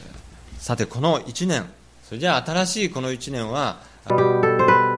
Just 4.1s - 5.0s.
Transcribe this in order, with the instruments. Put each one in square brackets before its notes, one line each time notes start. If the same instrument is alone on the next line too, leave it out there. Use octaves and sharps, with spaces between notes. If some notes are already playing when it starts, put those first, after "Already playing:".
Already playing: [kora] B2 G3 B3
G4
A4
C5
B4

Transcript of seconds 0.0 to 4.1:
さてこの1年 それじゃあ新しいこの1年は